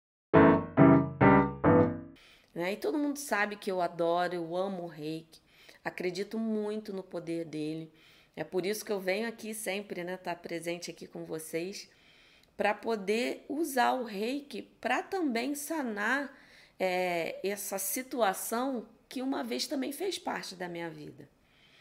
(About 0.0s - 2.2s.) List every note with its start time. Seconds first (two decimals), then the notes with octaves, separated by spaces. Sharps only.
0.34 G1 F#2 E3 A3
0.77 F#2 C#3 E3 G3
1.21 C#2 C#3 G3 D4
1.64 A1 G2 E3 B3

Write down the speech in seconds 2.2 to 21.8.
Né? E todo mundo sabe que eu adoro, eu amo o reiki, acredito muito no poder dele. É por isso que eu venho aqui sempre, né, estar tá presente aqui com vocês, para poder usar o reiki para também sanar é, essa situação que uma vez também fez parte da minha vida.